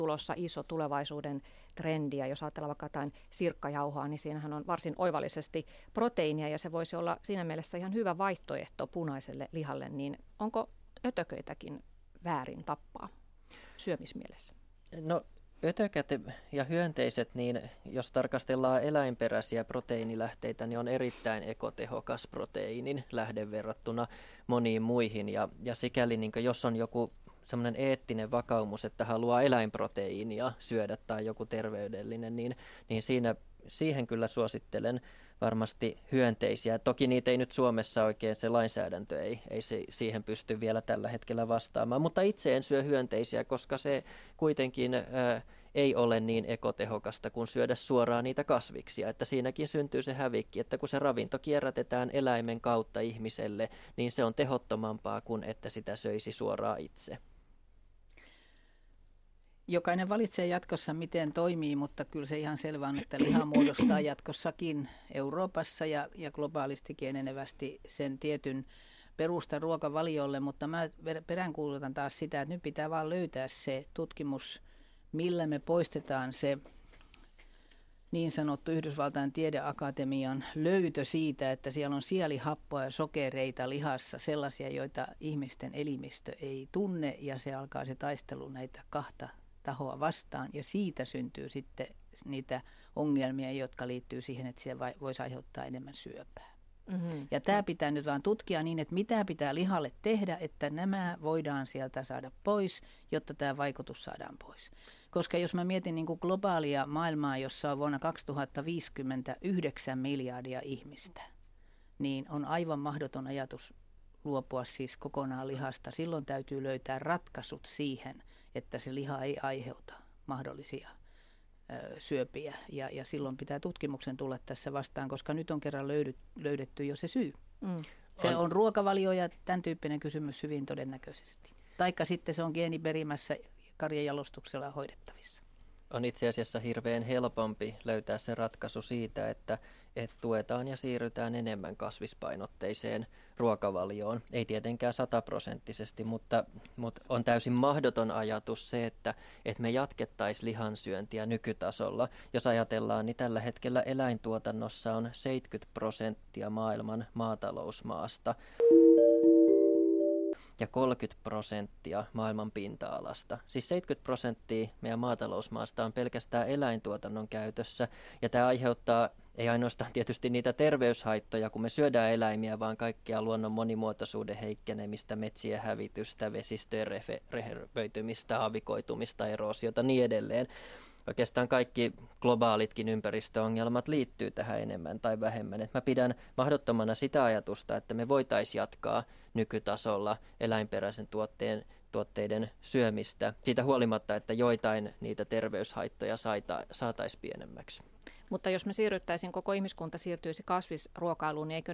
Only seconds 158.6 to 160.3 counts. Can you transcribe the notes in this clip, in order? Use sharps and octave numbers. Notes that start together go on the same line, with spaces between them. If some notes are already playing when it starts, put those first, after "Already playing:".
Already playing: A#4
E4
D5
E4
G4
E4
D5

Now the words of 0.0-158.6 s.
tulossa iso tulevaisuuden trendi. Ja jos ajatellaan vaikka jotain sirkkajauhaa, niin siinähän on varsin oivallisesti proteiinia ja se voisi olla siinä mielessä ihan hyvä vaihtoehto punaiselle lihalle. Niin onko ötököitäkin väärin tappaa syömismielessä? No Ötökät ja hyönteiset, niin jos tarkastellaan eläinperäisiä proteiinilähteitä, niin on erittäin ekotehokas proteiinin lähde verrattuna moniin muihin. Ja, ja sikäli, niin jos on joku semmoinen eettinen vakaumus, että haluaa eläinproteiinia syödä tai joku terveydellinen, niin, niin siinä, siihen kyllä suosittelen varmasti hyönteisiä. Toki niitä ei nyt Suomessa oikein, se lainsäädäntö ei, ei se, siihen pysty vielä tällä hetkellä vastaamaan, mutta itse en syö hyönteisiä, koska se kuitenkin ää, ei ole niin ekotehokasta kuin syödä suoraan niitä kasviksia, että siinäkin syntyy se hävikki, että kun se ravinto kierrätetään eläimen kautta ihmiselle, niin se on tehottomampaa kuin että sitä söisi suoraan itse. Jokainen valitsee jatkossa, miten toimii, mutta kyllä se ihan selvä on, että liha muodostaa jatkossakin Euroopassa ja, ja globaalistikin enenevästi sen tietyn perusta ruokavaliolle, mutta mä peräänkuulutan taas sitä, että nyt pitää vaan löytää se tutkimus, millä me poistetaan se niin sanottu Yhdysvaltain tiedeakatemian löytö siitä, että siellä on sielihappoa ja sokereita lihassa, sellaisia, joita ihmisten elimistö ei tunne, ja se alkaa se taistelu näitä kahta tahoa vastaan ja siitä syntyy sitten niitä ongelmia, jotka liittyy siihen, että se voisi aiheuttaa enemmän syöpää. Mm-hmm. Ja tämä pitää nyt vaan tutkia niin, että mitä pitää lihalle tehdä, että nämä voidaan sieltä saada pois, jotta tämä vaikutus saadaan pois. Koska jos mä mietin niin kuin globaalia maailmaa, jossa on vuonna 2059 miljardia ihmistä, niin on aivan mahdoton ajatus luopua siis kokonaan lihasta. Silloin täytyy löytää ratkaisut siihen, että se liha ei aiheuta mahdollisia syöpiä. Ja, ja silloin pitää tutkimuksen tulla tässä vastaan, koska nyt on kerran löydy, löydetty jo se syy. Mm. Se on ruokavalio ja tämän tyyppinen kysymys hyvin todennäköisesti. Taikka sitten se on geeniperimässä karjajalostuksella hoidettavissa on itse asiassa hirveän helpompi löytää se ratkaisu siitä, että, että tuetaan ja siirrytään enemmän kasvispainotteiseen ruokavalioon. Ei tietenkään sataprosenttisesti, mutta, mutta on täysin mahdoton ajatus se, että, että me jatkettaisiin lihansyöntiä nykytasolla. Jos ajatellaan, niin tällä hetkellä eläintuotannossa on 70 prosenttia maailman maatalousmaasta